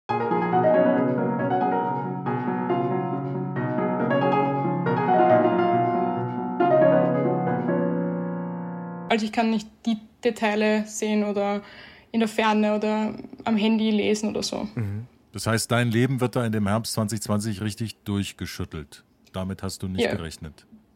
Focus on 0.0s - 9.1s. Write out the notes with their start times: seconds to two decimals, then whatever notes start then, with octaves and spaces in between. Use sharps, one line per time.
0.09 A#2 G#4 G#5
0.20 A#4 A#5
0.31 F3 G#4 G#5
0.41 G#4 G#5
0.52 B2 F#4 F#5
0.63 D#4 D#5
0.74 F#3 C#4 C#5
0.85 B3 B4
0.96 C#3 G#4
1.17 F#3 A#3 A#4
1.39 B2 C#4 C#5
1.50 F#4 F#5
1.61 F#3 G#4 G#5
1.72 A#4 A#5
1.83 C#3
2.04 F#3
2.26 B2 G#4 G#5
2.47 F#3
2.69 C#3 F4 F5
2.91 F#3
3.13 C#3
3.34 F#3
3.56 B2 D#4 D#5
3.78 F#3 G#4
3.99 C#3 A#3 A#4
4.10 C#4 C#5
4.21 F#3 G#4 G#5
4.32 G#4 G#5
4.43 C#3
4.64 F3
4.86 B2 A#4 A#5
4.96 G#4 G#5
5.08 F#3 F#4 F#5
5.13 D#5
5.19 F4 F5
5.29 A#2 D#4 D#5
5.44 F4 F5
5.52 F#3
5.58 F4 F5
5.73 B2
5.95 F#3
6.16 B2
6.38 F#3
6.60 C#3 F4 F5
6.70 D#4 D#5
6.81 F3 C#4 C#5
6.92 B3 B4
7.03 C#3
7.14 G#4
7.25 F3 F#4
7.46 A#2 B3 B4
7.68 F3 C#4 C#5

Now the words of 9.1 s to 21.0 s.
Also ich kann nicht die Details sehen oder in der Ferne oder am Handy lesen oder so. Mhm. Das heißt, dein Leben wird da in dem Herbst 2020 richtig durchgeschüttelt. Damit hast du nicht ja. gerechnet.